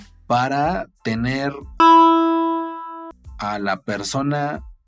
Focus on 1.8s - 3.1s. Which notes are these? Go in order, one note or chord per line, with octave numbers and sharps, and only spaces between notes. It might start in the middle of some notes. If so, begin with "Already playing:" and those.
Already playing: E4